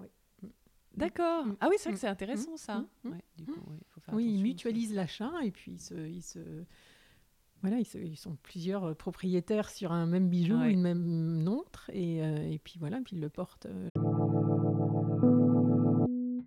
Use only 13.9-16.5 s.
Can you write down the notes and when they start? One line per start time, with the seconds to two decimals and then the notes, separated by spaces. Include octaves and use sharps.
13.95 A2 D3 E3
15.23 B3